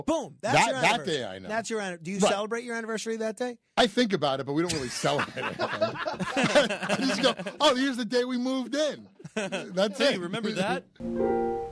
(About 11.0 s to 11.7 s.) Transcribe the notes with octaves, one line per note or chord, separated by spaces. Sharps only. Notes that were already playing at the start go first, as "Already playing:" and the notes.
Already playing: A#2 F3
C5
G4 A#4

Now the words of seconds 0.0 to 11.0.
boom that's that your that day I know. that's your anni- do you Right. celebrate your anniversary that day I think about it, but we don't really celebrate it. I just go, oh, here's the day we moved in. That's Hey, it. remember that?